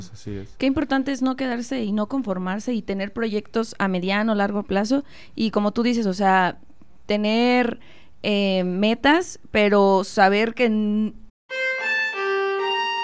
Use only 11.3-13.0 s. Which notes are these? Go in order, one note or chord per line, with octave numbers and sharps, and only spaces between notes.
C5
A5
G4
A#5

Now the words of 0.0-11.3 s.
es, así es. Qué importante es no quedarse y no conformarse y tener proyectos a mediano o largo plazo. Y como tú dices, o sea, tener eh, metas, pero saber que